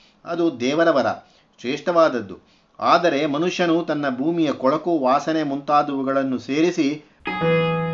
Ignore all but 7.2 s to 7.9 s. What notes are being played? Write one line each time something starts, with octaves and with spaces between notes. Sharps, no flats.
F#3 G#4
E3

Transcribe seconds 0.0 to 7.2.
ಅದು ದೇವರವರ ಶ್ರೇಷ್ಠವಾದದ್ದು. ಆದರೆ ಮನುಷ್ಯನು ತನ್ನ ಭೂಮಿಯ ಕೊಳಕು ವಾಸನೆ ಮುಂತಾದವುಗಳನ್ನು ಸೇರಿಸಿ